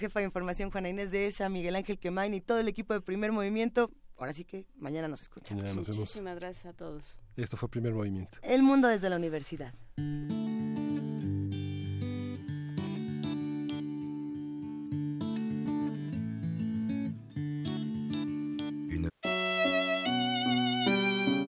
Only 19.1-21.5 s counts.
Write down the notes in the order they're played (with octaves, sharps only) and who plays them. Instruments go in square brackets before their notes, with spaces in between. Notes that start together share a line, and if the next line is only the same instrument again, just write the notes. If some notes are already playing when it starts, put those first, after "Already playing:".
[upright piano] F#3 [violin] E5
[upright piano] C#4
[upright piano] B2 [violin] F#5
[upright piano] B2
[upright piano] G3 [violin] G5
[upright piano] C#3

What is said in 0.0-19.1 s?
jefa de información Juana Inés de esa, Miguel Ángel Quemain y todo el equipo de Primer Movimiento. Ahora sí que mañana nos escuchamos. Muchísimas gracias a todos. Esto fue Primer Movimiento. El mundo desde la universidad. Une